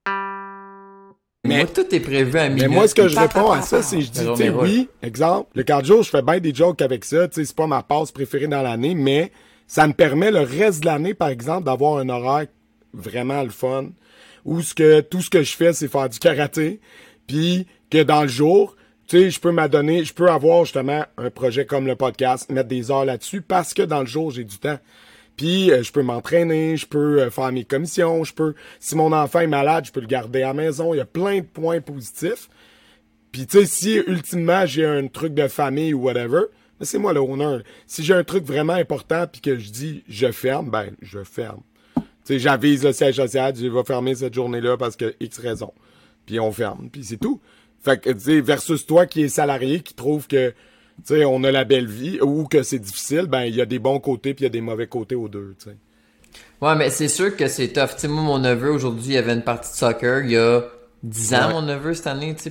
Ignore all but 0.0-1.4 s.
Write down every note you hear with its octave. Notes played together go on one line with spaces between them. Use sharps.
G3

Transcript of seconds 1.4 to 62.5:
mais- Moi, tout est prévu à Mais minute. moi, ce que je réponds à ça, c'est je dis, tu oui, exemple, le cardio, je fais bien des jokes avec ça, tu sais, c'est pas ma passe préférée dans l'année, mais ça me permet le reste de l'année, par exemple, d'avoir un horaire vraiment le fun, où ce que tout ce que je fais, c'est faire du karaté, puis que dans le jour, tu sais, je peux m'adonner, je peux avoir justement un projet comme le podcast, mettre des heures là-dessus, parce que dans le jour, j'ai du temps. Puis euh, je peux m'entraîner, je peux euh, faire mes commissions, je peux si mon enfant est malade, je peux le garder à la maison, il y a plein de points positifs. Puis tu sais si ultimement j'ai un truc de famille ou whatever, ben, c'est moi le honneur. Si j'ai un truc vraiment important puis que je dis je ferme, ben je ferme. Tu sais j'avise le siège social, je vais fermer cette journée-là parce que X raison. Puis on ferme, puis c'est tout. Fait que tu sais versus toi qui est salarié qui trouve que sais, on a la belle vie ou que c'est difficile, ben il y a des bons côtés puis il y a des mauvais côtés aux deux, tu sais. Ouais, mais c'est sûr que c'est tough. Tu sais, moi, mon neveu, aujourd'hui, il y avait une partie de soccer. Il y a 10 ans, Ouais. mon neveu, cette année, tu sais.